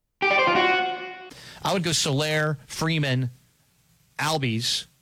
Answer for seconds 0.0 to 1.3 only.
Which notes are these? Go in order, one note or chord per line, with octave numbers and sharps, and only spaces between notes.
G4
D5
C5
F4
F#4